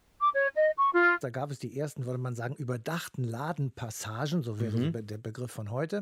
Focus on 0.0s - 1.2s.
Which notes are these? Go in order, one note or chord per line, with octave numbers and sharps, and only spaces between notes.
D6
C#5
D#5
C#6
F4